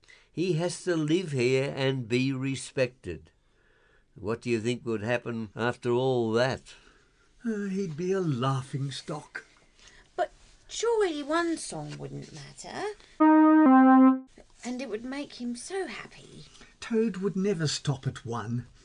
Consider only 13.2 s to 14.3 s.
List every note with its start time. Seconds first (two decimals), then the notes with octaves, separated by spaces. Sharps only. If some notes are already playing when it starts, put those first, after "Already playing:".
Already playing: D#4
13.66 C4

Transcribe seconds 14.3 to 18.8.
and it would make him so happy. Toad would never stop at one.